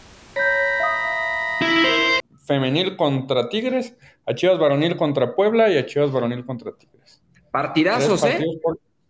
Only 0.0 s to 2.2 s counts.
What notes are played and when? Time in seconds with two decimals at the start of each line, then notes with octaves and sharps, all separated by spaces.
0.36 C#5 A#5 B5 G6
0.80 E5 F5 D#6
1.62 E4
1.84 A#4 C5 F7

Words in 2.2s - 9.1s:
Femenil contra Tigres, a Chivas Varonil contra Puebla y a Chivas Varonil contra Tigres. Partidazos, ¿eh?